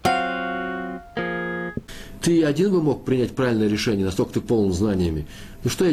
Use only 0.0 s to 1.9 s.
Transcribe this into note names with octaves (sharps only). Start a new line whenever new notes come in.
F#3 C4 F4 F#4 F5 F#5
F3 A#3 G#4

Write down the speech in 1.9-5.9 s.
Ты один бы мог принять правильное решение, настолько ты полон знаниями. Ну что я